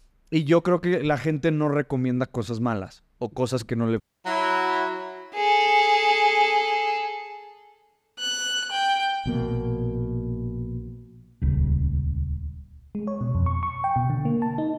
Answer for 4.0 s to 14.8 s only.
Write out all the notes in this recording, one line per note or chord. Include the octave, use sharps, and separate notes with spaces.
F#3 E4
G#4 A4
F#6
G5
A#1 B2 A#3
D#1 C#2
G#3
C#5
B2
F2
C#6
C#6
G5
B2
D3
A#3
A5
D#4